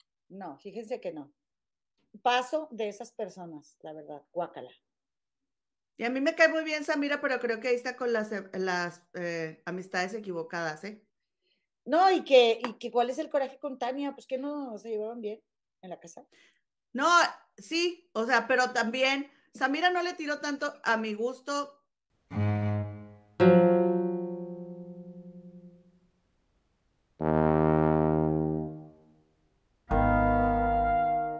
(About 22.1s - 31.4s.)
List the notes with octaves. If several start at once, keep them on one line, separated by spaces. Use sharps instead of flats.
G#2
F3 F#3
D#2
G#1 D#3 B3 F5